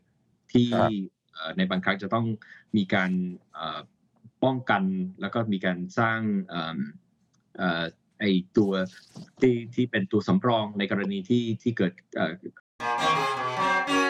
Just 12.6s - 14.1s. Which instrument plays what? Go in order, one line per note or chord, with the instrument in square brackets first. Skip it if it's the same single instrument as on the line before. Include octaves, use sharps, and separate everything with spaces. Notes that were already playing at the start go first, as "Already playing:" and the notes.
[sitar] A#2
D#3 A#3 C4
C3 G#4
B2
F#3 C4
C#4 F#4 A#4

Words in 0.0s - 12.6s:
ๆ ที่ครับเอ่อในบางครั้งจะต้องมีการเอ่อป้องกันแล้วก็มีการสร้างเอิ่มเอ่อไอตัวที่ที่เป็นตัวสำรองในกรณีที่ที่เกิดเอ่อ